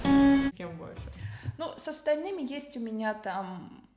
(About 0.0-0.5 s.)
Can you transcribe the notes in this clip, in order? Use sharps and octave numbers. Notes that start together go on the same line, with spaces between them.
C#4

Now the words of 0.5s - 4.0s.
кем больше. Ну, с остальными есть у меня там